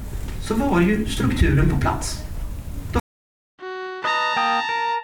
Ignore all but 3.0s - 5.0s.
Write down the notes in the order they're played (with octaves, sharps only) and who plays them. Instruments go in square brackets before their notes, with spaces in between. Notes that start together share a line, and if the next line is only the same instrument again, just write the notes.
[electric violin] F#4
[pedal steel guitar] B4 D#5 [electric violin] A5 A#5
[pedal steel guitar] A#3 G5 D#6
A#4